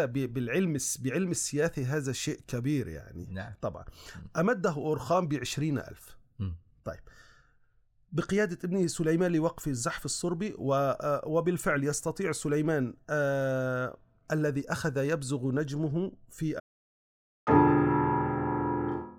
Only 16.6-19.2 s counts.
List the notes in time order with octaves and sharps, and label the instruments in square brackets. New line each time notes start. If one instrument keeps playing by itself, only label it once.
[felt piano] E1 F2 D3 A4 A5 D#6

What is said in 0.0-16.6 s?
بالعلم بعلم السياسي هذا شيء كبير يعني. نعم. طبعا. أمده أورخان بعشرين ألف. مم. طيب. بقيادة ابنه سليمان لوقف الزحف الصربي آه، وبالفعل يستطيع سليمان آه، الذي أخذ يبزغ نجمه في